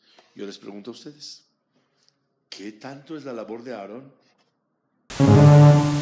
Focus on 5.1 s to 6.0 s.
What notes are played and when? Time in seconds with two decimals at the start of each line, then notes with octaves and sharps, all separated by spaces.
5.20 C#3
5.27 G#2
5.35 D3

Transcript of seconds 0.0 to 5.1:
Yo les pregunto a ustedes, ¿qué tanto es la labor de Aarón?